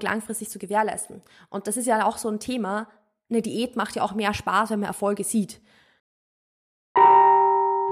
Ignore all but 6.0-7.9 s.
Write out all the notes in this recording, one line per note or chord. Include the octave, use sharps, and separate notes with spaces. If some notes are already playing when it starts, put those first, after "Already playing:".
G4 A#5 B5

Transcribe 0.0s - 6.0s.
langfristig zu gewährleisten. Und das ist ja auch so ein Thema, eine Diät macht ja auch mehr Spaß, wenn man Erfolge sieht.